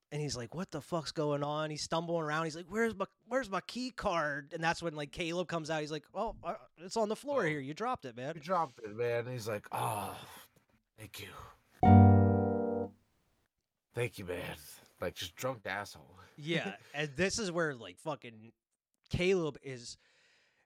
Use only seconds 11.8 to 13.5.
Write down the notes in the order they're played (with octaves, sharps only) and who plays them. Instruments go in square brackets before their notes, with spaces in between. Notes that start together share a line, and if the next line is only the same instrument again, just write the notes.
[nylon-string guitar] G2 A#3 F#5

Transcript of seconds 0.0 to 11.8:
and he's like, "What the fuck's going on?" He's stumbling around. He's like, "Where's my Where's my key card?" And that's when like Caleb comes out. He's like, "Oh, uh, it's on the floor Oh. here. You dropped it, man. You dropped it, man. And he's like, oh, thank you.